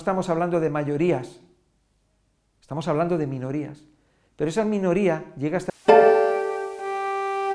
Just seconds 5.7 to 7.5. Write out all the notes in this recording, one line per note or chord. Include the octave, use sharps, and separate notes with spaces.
G4 A4 D5 F5 A5
G4